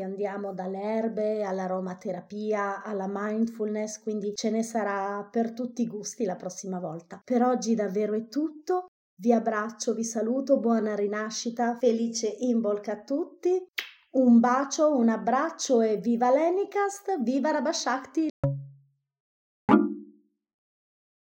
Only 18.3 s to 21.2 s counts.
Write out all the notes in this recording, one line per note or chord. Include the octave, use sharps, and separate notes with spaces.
C#3
G#3 A3 B3 D4 D#4 F4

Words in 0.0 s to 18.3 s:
andiamo dalle erbe all'aromaterapia, alla mindfulness, quindi ce ne sarà per tutti i gusti la prossima volta. Per oggi davvero è tutto. Vi abbraccio, vi saluto, buona rinascita, felice involca a tutti. Un bacio, un abbraccio e viva Lenicast, viva Rabashakti,